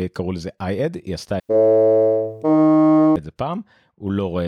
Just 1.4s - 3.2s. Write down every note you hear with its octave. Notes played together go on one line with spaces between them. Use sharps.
A2
D#3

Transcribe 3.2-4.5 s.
את זה פעם הוא לא רואה